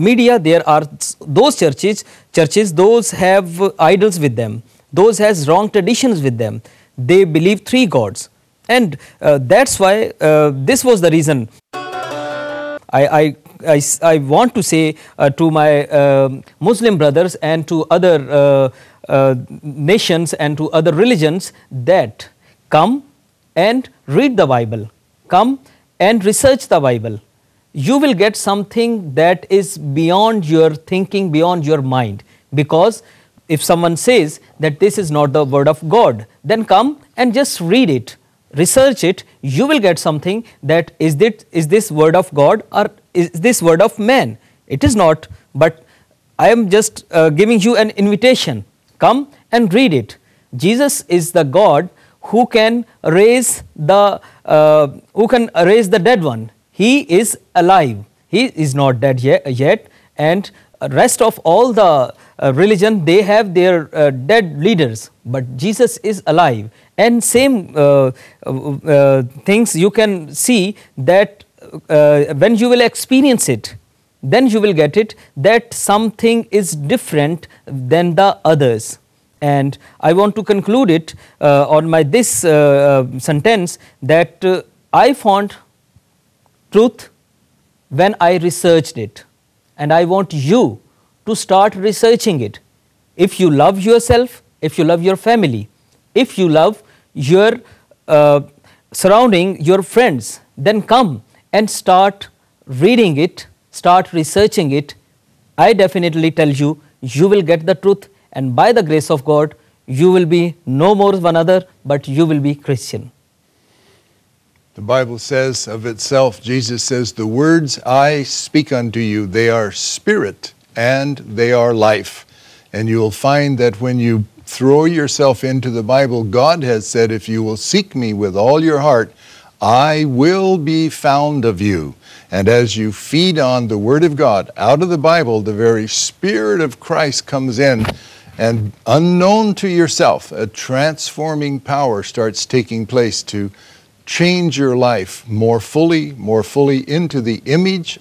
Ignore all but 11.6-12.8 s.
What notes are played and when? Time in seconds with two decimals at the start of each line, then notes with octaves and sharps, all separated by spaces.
11.73 D3 F#4
11.92 G3 C4 F#4
12.03 E4
12.11 D3 D4
12.30 G3 C4
12.49 E3